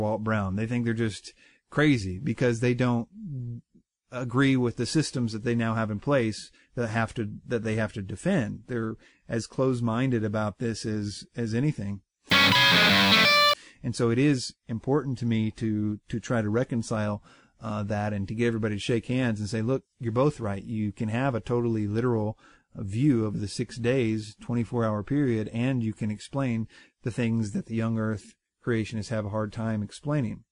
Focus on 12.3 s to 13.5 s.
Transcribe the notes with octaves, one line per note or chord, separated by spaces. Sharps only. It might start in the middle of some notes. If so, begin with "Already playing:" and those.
G2 C#4
C#5 B5
F2 G#3
G2
F2 A3
D5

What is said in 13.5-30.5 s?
and so it is important to me to to try to reconcile uh, that and to get everybody to shake hands and say, look, you're both right. You can have a totally literal view of the six days, 24 hour period, and you can explain the things that the young Earth creationists have a hard time explaining.